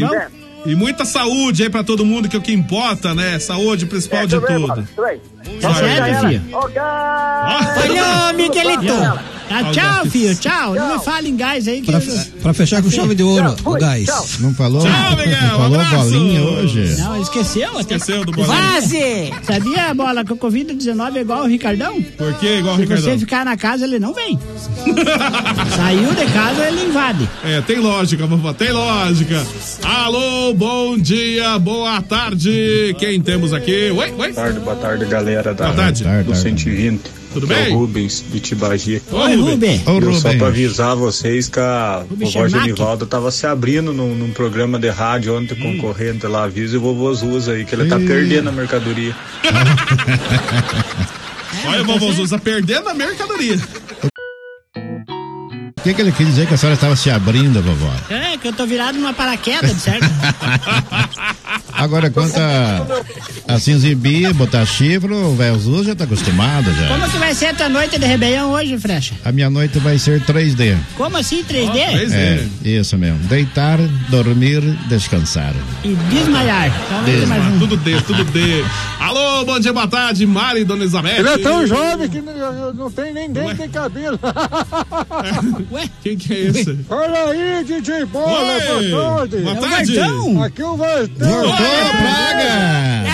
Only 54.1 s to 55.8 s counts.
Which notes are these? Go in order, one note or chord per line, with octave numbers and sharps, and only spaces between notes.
B4 F#6
A2 E3 A#3
C#2 E4 F#4 A#5
A#2 C#3 B3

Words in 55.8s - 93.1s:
que, que ele quis dizer que a senhora estava se abrindo, vovó? É, que eu tô virado numa paraquedas, de certo? Agora, quanto a, a se exibir, botar chifre, o velho Zuz já tá acostumado já. Como que vai ser a tua noite de rebelião hoje, Frecha? A minha noite vai ser 3D. Como assim, 3D? É, isso mesmo. Deitar, dormir, descansar. E desmaiar. Então, Desma- um. Tudo D, tudo D. Alô, bom dia, boa tarde, Mari Dona Elizabeth. Ele é tão jovem que não, não tem nem dente nem cabelo. Ué? Quem que é esse? Olha aí, DJ Bola, Oi, boa tarde. boa É o tarde. Vartão. Aqui é o Vartão. Voltou, Praga!